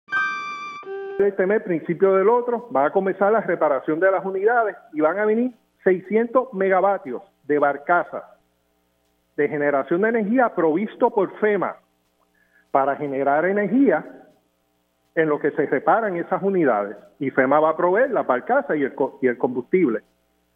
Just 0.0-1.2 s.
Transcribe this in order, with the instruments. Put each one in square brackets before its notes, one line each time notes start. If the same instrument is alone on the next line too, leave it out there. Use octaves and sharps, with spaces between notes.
[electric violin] D6 [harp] D#6 G6
[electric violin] G4